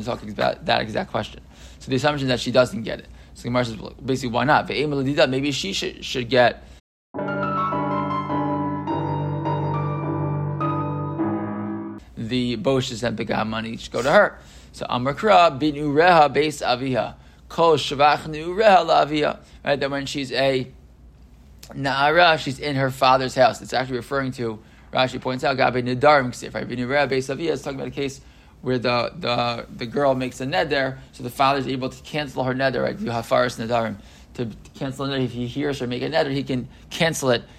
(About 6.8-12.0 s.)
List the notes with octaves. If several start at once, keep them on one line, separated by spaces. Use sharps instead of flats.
F#2 D3 G3
F6
E6
C#6
F#2 D3 G3 B5
C6
C6
F#2 D3 G3 B5
G1 G2 E3 A#5
G1 G2 E3 A#5
D6
G1 G2 E3
G1 G2 E3 D#6
A1 G#2 E3